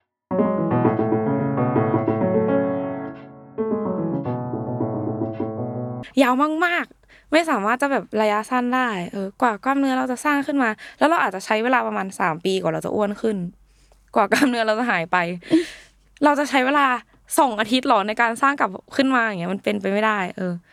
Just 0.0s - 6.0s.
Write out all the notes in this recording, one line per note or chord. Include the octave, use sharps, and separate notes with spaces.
F#3
G#3
F#3
E3
B2
A2
A2
A2
C#3
C#3
B2
A2
A2
A2
F#3
A3
C#4
A3
G#3
F#3
E3
C#3
B2
A2
B2
A2
G#2
A2
A2
A2
B2
B2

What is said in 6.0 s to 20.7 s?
ยาวมากๆไม่สามารถจะแบบระยะสั้นได้ เออกว่ากล้ามเนื้อเราจะสร้างขึ้นมา แล้วเราอาจจะใช้เวลาประมาณสามปีกว่าเราจะอ้วนขึ้นกว่ากล้ามเนื้อเราจะหายไปเราจะใช้เวลาสองอาทิตย์หรอในการสร้างกลับขึ้นมาอย่างเงี้ยมันเป็นไปไม่ได้ เออ